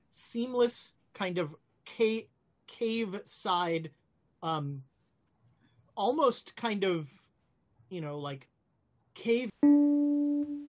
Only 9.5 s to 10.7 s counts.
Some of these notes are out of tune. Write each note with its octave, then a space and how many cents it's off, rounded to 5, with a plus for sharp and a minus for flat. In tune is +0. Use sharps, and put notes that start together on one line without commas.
D4 -20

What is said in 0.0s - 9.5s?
seamless kind of cave cave side, um, almost kind of, you know, like cave